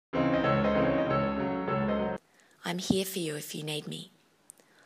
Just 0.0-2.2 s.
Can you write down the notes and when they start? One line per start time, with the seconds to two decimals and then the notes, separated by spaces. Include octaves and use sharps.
0.13 C#3 E3 C4 D#4
0.34 D#5
0.43 C#2 A4 C#5
0.64 C5 D#5
0.75 C#3 E3 C4 D#4
0.84 C#5
0.98 D#5
1.06 C#2 A4 C#5
1.36 C#3 F#3
1.67 C#2 A4 C#5
1.88 C5 D#5
1.99 F#3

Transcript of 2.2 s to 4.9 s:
I'm here for you if you need me,